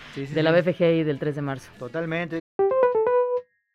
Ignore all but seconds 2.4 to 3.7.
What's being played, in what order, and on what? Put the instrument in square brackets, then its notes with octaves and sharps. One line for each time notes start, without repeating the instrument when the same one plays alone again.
[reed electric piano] G4
C5
B4
A4
B4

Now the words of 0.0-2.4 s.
sí, sí, de la. BFG y del 3 de marzo. Totalmente.